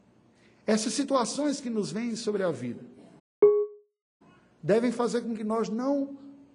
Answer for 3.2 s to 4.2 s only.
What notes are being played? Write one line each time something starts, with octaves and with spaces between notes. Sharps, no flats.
G#4